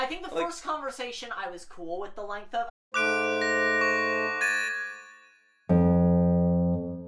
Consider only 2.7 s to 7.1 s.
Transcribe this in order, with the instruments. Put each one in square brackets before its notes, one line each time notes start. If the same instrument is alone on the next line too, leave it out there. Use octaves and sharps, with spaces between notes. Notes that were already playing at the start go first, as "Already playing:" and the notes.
[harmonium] G#2 A3 C5 [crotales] D6 F#6 D7
[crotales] A#6
C#6
G#6 A6 D#7
[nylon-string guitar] F2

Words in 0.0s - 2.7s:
I, think the like- first conversation I was cool with the length of.